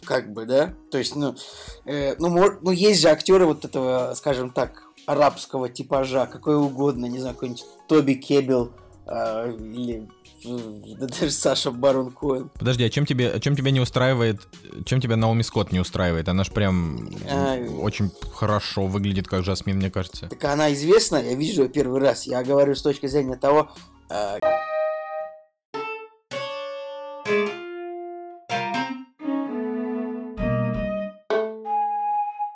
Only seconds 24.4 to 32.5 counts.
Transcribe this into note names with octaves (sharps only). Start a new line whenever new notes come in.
D#5 G5
A4
D4 C#5
G#3 A3 D5
F4
G3 F4 A#4 F5
C4 A#5
C#4 D#4
A3 B3
B2 G3 A#3 D#5
G3 D#5
A3
G#5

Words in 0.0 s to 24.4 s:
как бы, да? То есть, ну, э, ну, ну, есть же актеры вот этого, скажем так, арабского типажа, какой угодно, не знаю, какой-нибудь Тоби Кебел, а, или да даже Саша Барон Коэн. Подожди, а чем тебе, чем тебя не устраивает, чем тебя Наоми Скотт не устраивает? Она ж прям а, очень хорошо выглядит как Жасмин, мне кажется. Так она известна, я вижу ее первый раз. Я говорю с точки зрения того, а,